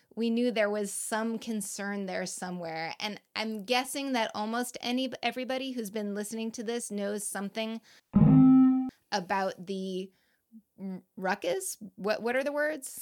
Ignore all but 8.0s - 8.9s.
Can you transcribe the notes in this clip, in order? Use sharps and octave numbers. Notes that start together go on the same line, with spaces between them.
G#3
D#3
C4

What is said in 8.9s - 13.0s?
about the ruckus. What what are the words?